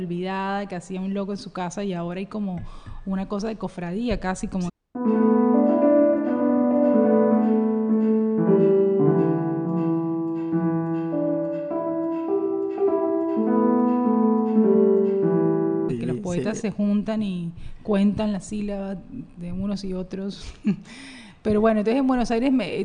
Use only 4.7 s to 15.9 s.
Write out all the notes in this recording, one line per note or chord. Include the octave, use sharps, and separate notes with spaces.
B3
A3
B3
D4
E4
D4
D4
B3
D4
D4
B3
A3
B3
A3
A3
E3
G3
D3
E3
E3
E3
D4
E4
G4
G4
E4
A3
B3
A3
A3
G3
E3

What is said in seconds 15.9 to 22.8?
Sí, que los poetas sí. se juntan y cuentan las sílabas de unos y otros. Pero bueno, entonces en Buenos Aires me-